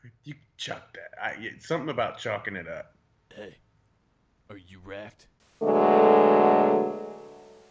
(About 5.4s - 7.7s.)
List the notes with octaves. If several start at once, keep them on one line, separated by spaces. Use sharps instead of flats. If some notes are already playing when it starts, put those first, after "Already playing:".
B2 D3 F#3 G#3 A3